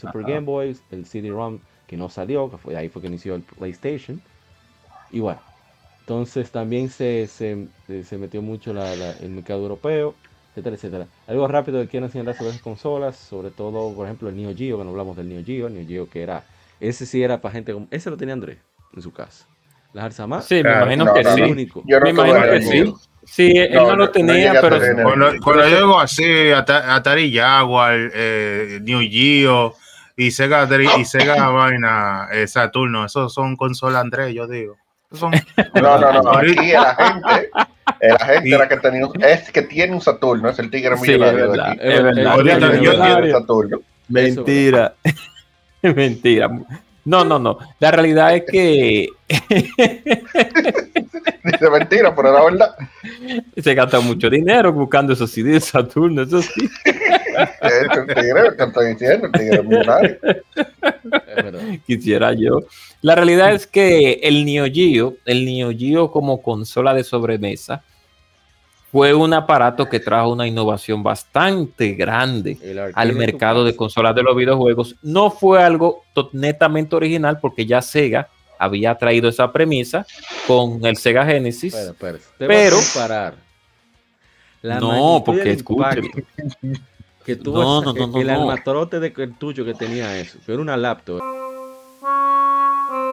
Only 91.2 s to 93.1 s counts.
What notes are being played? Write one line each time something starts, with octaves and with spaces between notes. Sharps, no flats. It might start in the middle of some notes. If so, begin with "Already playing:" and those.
Already playing: C4
C#4
C4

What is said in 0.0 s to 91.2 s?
Super Ajá. Game Boys, el CD-ROM que no salió, que fue ahí fue que inició el PlayStation. Y bueno, entonces también se, se, se metió mucho la- la- el mercado europeo, etcétera, etcétera. Algo rápido que quiero enseñar sobre esas consolas, sobre todo, por ejemplo, el Neo Geo, que no hablamos del Neo Geo, el Neo Geo que era, ese sí era para gente como, ese lo tenía Andrés en su casa. Las Alzamás, Sí, me imagino no, que no, sí. Yo no Me imagino que sí. Sí, él No, lo tenía, pero Cuando, cuando yo digo así, Ata- Atari Jaguar, eh, New Geo y Sega, y Sega Vaina, eh, Saturno, esos son consolas Andrés, yo digo. Son- No, no, no. Aquí la gente, la gente era que tenía, un- es que tiene un Saturno, es el tigre Sí, es millonario de verdad, aquí. es verdad. Ahorita El yo- tigre yo- tiene Saturno. Mentira. Mentira. No, no, no. La realidad es que Dice mentira, pero la verdad. se gasta mucho dinero buscando esos CDs de Saturno, eso sí. Es. Es. Quisiera yo. La realidad es que el Neo Geo, el Neo Geo como consola de sobremesa, fue un aparato que trajo una innovación bastante grande El al mercado de consolas de los videojuegos. No fue algo netamente original porque ya Sega había traído esa premisa con el Sega Genesis. Pero- la No, porque el escúcheme. impacto Que tuvo No, no, no, el no. armatrote de el tuyo que tenía eso. Que era una laptop,